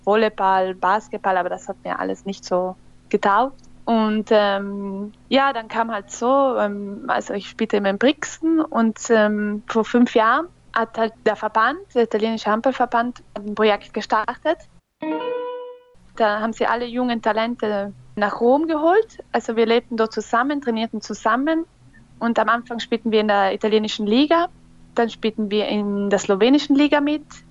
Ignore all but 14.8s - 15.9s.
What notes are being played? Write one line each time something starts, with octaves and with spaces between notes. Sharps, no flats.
D#4
A#4
B4